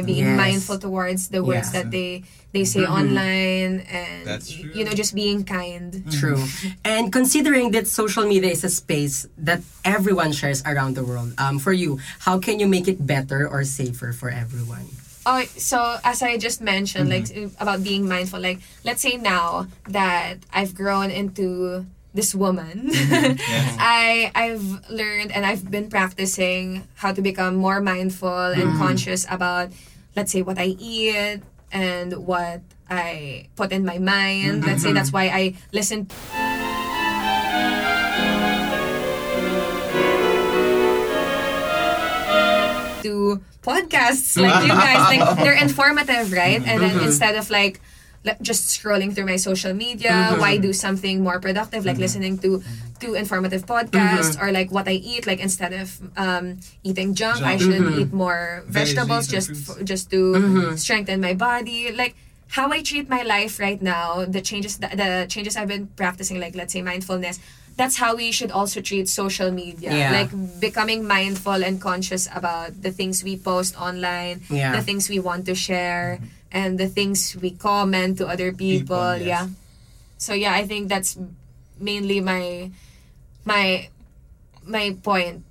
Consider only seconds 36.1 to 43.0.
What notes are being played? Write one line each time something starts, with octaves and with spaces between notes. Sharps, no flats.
A3 C4 F4 A5 B5
A#5 C6
G#3 C#4 E4 A5 B5
G5 A5
G#3 B3 D#4 F#5 G#5
F5 G5
F3 G#3 B3 D4 F4 F#5 G#5
F#5 G#5
D3 F#3 B3 D4 C#5 D#5
C5 D5
F#3 B3 D4 F4
D#3 F#3 B3 D4 F4 B4 C#5
A4 B4
F#3 B3 D#4 F#4
A4 B4
F3 A#3 C#4 F4 C#5 D#5
D#3 G#3 C#4 E4 D#5 F5
E5 F#5
G#3 B3 D#4 D#5 F5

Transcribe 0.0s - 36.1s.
being Yes. mindful towards the words Yeah. that they they say mm-hmm. online, and That's true. you know just being kind. True. Mm. And considering that social media is a space that everyone shares around the world, um, for you, how can you make it better or safer for everyone? Oh, so as I just mentioned, like mm-hmm. about being mindful, like let's say now that I've grown into this woman, mm-hmm. Yes. I I've learned and I've been practicing how to become more mindful and mm-hmm. conscious about, let's say, what I eat and what I put in my mind. Let's say that's mm-hmm. why I listen